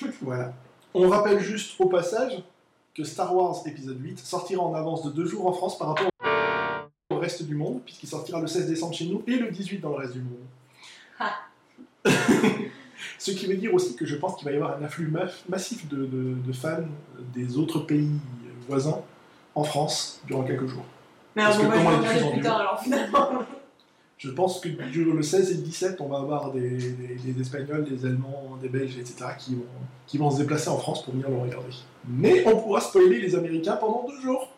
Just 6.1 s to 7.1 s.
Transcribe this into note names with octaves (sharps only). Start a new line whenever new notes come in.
F#2 A#2 D3 A3 G4 A#4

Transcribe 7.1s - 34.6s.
au reste du monde, puisqu'il sortira le 16 décembre chez nous et le 18 dans le reste du monde. Ah. Ce qui veut dire aussi que je pense qu'il va y avoir un afflux ma- massif de, de- de fans des autres pays voisins en France durant quelques jours. Mais Parce que moi je comment en plus tard alors finalement. Je pense que le 16 et le 17, on va avoir des, des- des Espagnols, des Allemands, des Belges, etc., qui vont, qui vont se déplacer en France pour venir le regarder. Mais on pourra spoiler les Américains pendant deux jours.